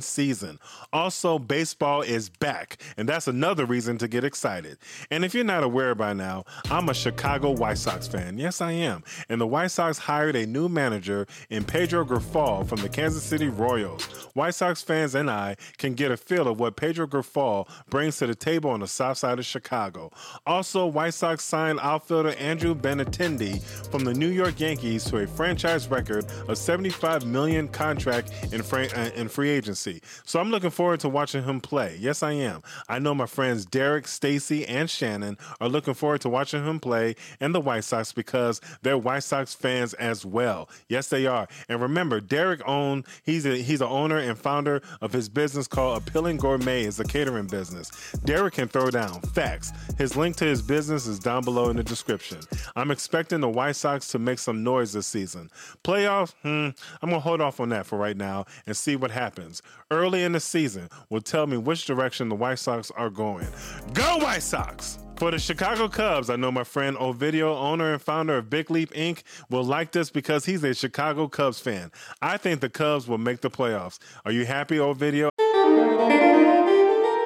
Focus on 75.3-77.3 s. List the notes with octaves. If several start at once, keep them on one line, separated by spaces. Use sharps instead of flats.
A4
G4
D#4
A#3
A3
A#3
D4
F4
D#4
F4
G4
A4
A#4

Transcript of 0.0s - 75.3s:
season. Also, baseball is back, and that's another reason to get excited. And if you're not aware by now, I'm a Chicago White Sox fan. Yes, I am. And the White Sox hired a new manager in Pedro Grifol from the Kansas City Royals. White Sox fans and I can get a feel of what Pedro Grifol brings to the table on the south side of Chicago. Also, White Sox signed outfielder Andrew Benintendi from the New York Yankees to a franchise record of 75 million contract in, uh, in free agency. So I'm looking forward to watching him play. Yes, I am. I know my friends Darrick, Stacy, and Shannon are looking forward to watching him play and the White Sox because they're White Sox fans as well. Yes, they are. And remember, Darrick owned He's a, he's an owner and founder of his business called Appealing Gourmet. It's a catering business. Darrick can throw down facts. His link to his business is down below in the description. I'm expecting the White Sox to make some noise this season. Playoffs, hmm, I'm gonna hold off on that for right now and see what happens. Early in the season will tell me which direction the White Sox are going. Go White Sox! For the Chicago Cubs, I know my friend Ovidio, owner and founder of Big Leap Ink., will like this because he's a Chicago Cubs fan. I think the Cubs will make the playoffs. Are you happy, Ovidio?